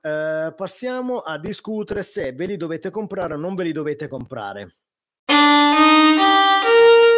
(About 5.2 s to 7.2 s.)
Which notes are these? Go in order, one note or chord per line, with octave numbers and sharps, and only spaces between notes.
D4
D#4
G4
A#4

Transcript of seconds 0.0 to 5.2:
eh, passiamo a discutere se ve li dovete comprare o non ve li dovete comprare.